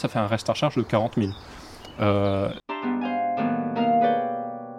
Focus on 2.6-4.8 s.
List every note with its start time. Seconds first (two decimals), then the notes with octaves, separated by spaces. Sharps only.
2.69 D4 G4 E5 A5 A#5 C6
2.82 G#2 G3 B3
3.01 C5 F5 G#5
3.37 A2 D#3 F#3 G3 A#3 B3
3.75 B2 A#3 D#4 A#4 F5
4.01 G#4 B4 C#5 D5 G5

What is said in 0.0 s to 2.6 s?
ça fait un reste à charge de 40 000. Euh,